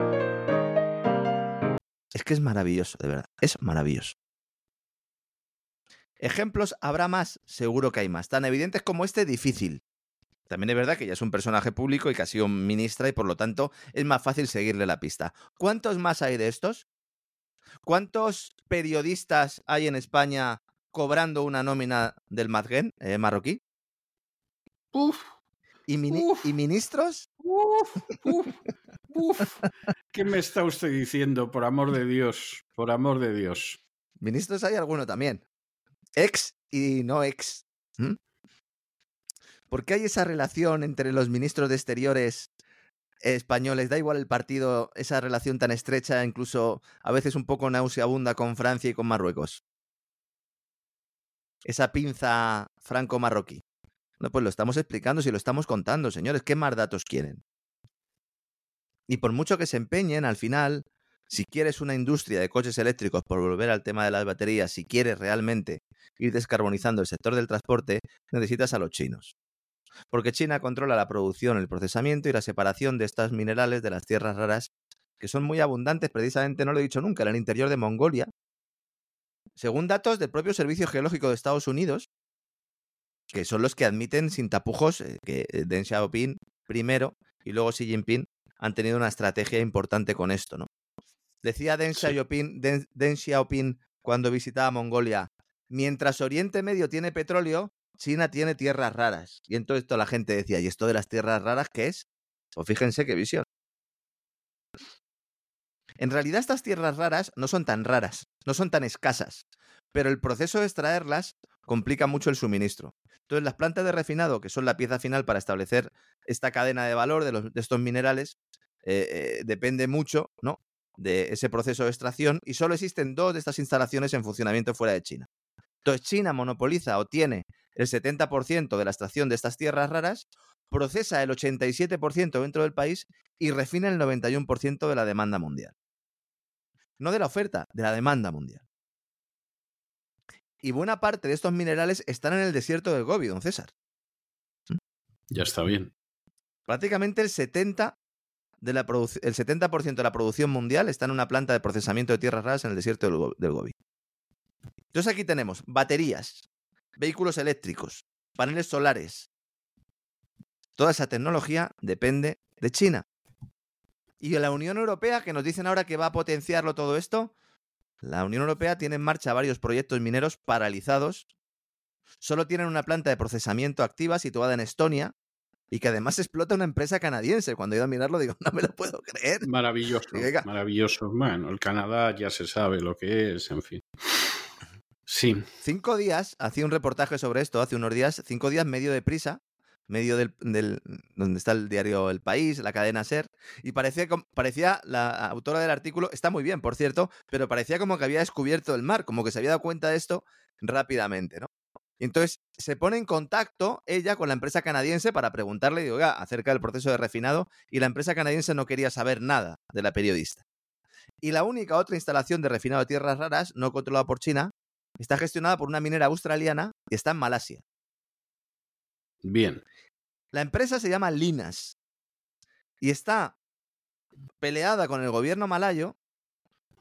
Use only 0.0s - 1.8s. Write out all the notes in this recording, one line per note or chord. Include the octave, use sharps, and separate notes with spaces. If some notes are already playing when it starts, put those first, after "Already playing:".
Already playing: A#2 F3 A#3 D#4
C#5
C5
D#3 G#3 D#4 C#5
D#5
C3 G3 A#3 F5
F5
C3 D#3 G#3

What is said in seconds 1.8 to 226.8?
Es que es maravilloso, de verdad. Es maravilloso. Ejemplos habrá más, seguro que hay más. Tan evidentes como este, difícil. También es verdad que ella es un personaje público y que ha sido ministra y por lo tanto es más fácil seguirle la pista. ¿Cuántos más hay de estos? ¿Cuántos periodistas hay en España cobrando una nómina del Madgen eh, marroquí? Uf, ¿Y, mini- Uf. ¿Y ministros? uf, uf, uf. ¿Qué me está usted diciendo? Por amor de Dios, por amor de Dios. Ministros hay alguno también. Ex y no ex. ¿Mm? ¿Por qué hay esa relación entre los ministros de Exteriores españoles? Da igual el partido, esa relación tan estrecha, incluso a veces un poco nauseabunda con Francia y con Marruecos. Esa pinza franco-marroquí. No, pues lo estamos explicando, si lo estamos contando, señores. ¿Qué más datos quieren? Y por mucho que se empeñen, al final, si quieres una industria de coches eléctricos, por volver al tema de las baterías, si quieres realmente ir descarbonizando el sector del transporte, necesitas a los chinos. Porque China controla la producción, el procesamiento y la separación de estos minerales de las tierras raras, que son muy abundantes, precisamente, no lo he dicho nunca, en el interior de Mongolia. Según datos del propio Servicio Geológico de Estados Unidos, que son los que admiten sin tapujos eh, que Deng Xiaoping primero y luego Xi Jinping han tenido una estrategia importante con esto, ¿no? Decía Deng. Xiaoping, Deng- Deng Xiaoping cuando visitaba Mongolia, mientras Oriente Medio tiene petróleo, China tiene tierras raras. Y entonces toda la gente decía, ¿y esto de las tierras raras qué es? Pues fíjense qué visión. En realidad estas tierras raras no son tan raras, no son tan escasas, pero el proceso de extraerlas complica mucho el suministro. Entonces las plantas de refinado, que son la pieza final para establecer esta cadena de valor de, estos minerales, eh, eh, depende mucho ¿no? de ese proceso de extracción y solo existen dos de estas instalaciones en funcionamiento fuera de China. Entonces China monopoliza o tiene el 70% de la extracción de estas tierras raras, procesa el 87% dentro del país y refina el 91% de la demanda mundial. No de la oferta, de la demanda mundial. Y buena parte de estos minerales están en el desierto del Gobi, don César. Ya está bien. Prácticamente el 70%, de la el 70 de la producción mundial está en una planta de procesamiento de tierras raras en el desierto del, Go- del Gobi. Entonces aquí tenemos baterías, vehículos eléctricos, paneles solares. Toda esa tecnología depende de China. Y la Unión Europea, que nos dicen ahora que va a potenciarlo todo esto, la Unión Europea tiene en marcha varios proyectos mineros paralizados. Solo tienen una planta de procesamiento activa situada en Estonia y que además explota una empresa canadiense. Cuando he ido a mirarlo digo, no me lo puedo creer. Maravilloso, maravilloso. Bueno, el Canadá ya se sabe lo que es, en fin. Sí, Cinco días, hacía un reportaje sobre esto hace unos días, cinco días medio de prisa, medio del, donde está el diario El País, la cadena Ser, y parecía, parecía, la autora del artículo, está muy bien, por cierto, pero parecía como que había descubierto el mar, como que se había dado cuenta de esto rápidamente, ¿no? Y entonces se pone en contacto ella con la empresa canadiense para preguntarle, digo, "Oiga, acerca del proceso de refinado, y la empresa canadiense no quería saber nada de la periodista. Y la única otra instalación de refinado de tierras raras, no controlada por China, está gestionada por una minera australiana y está en Malasia. bien. La empresa se llama Linas y está peleada con el gobierno malayo